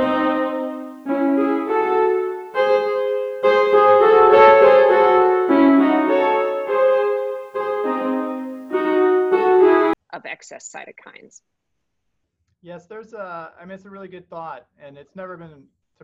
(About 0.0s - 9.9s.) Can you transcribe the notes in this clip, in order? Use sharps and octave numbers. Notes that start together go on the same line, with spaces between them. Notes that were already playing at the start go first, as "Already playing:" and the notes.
Already playing: C4 D#4
C#4 E4
E4 G#4
F#4 A4
G#4 C5
G#4 C5
G#4 C5
F#4 A4
A4 C#5
G#4 C5
F#4 A4
C#4 E4
D#4 F#4
A4 C#5
G#4 C5
G#4 C5
C4 D#4
D#4 F#4
F#4 A4
E4 G#4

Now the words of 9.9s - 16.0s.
of excess cytokines? Yes, there's a, I mean, it's a really good thought, and it's never been, to